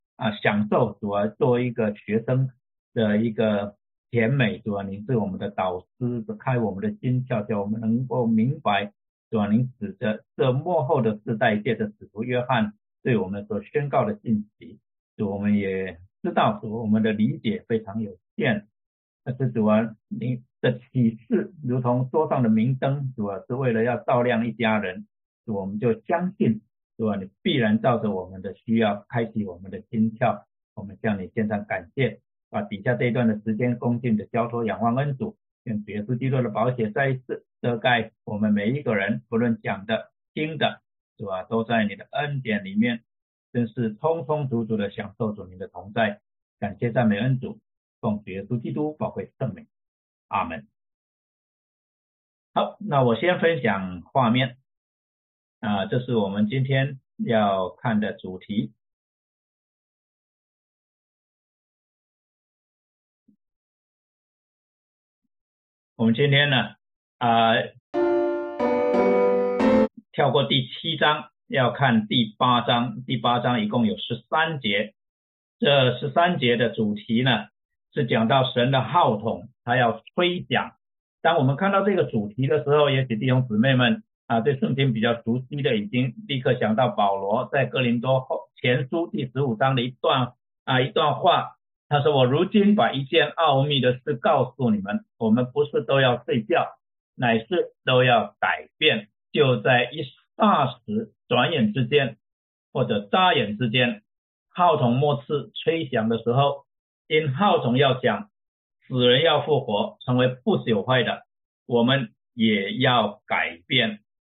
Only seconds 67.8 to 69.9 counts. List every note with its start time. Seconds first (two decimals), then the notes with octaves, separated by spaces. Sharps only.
67.94 D4 F4
68.60 B3 D4
68.93 G3 B3
69.59 A3 C4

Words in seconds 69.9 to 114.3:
跳过第七章，要看第八章。第八章一共有十三节，这十三节的主题呢，是讲到神的号筒，他要吹响。当我们看到这个主题的时候，也许弟兄姊妹们啊，对圣经比较熟悉的，已经立刻想到保罗在哥林多后前书第十五章的一段啊一段话，他说：“我如今把一件奥秘的事告诉你们，我们不是都要睡觉。”乃是都要改变，就在一霎时、转眼之间，或者眨眼之间，号筒末次吹响的时候，因号筒要响，死人要复活，成为不朽坏的，我们也要改变。